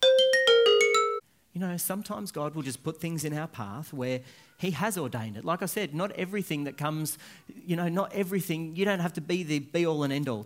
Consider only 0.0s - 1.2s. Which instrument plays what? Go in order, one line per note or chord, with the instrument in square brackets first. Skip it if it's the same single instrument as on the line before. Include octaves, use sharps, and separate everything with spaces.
[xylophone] C5
G7
A#6
A#4
G#4
C#7
E6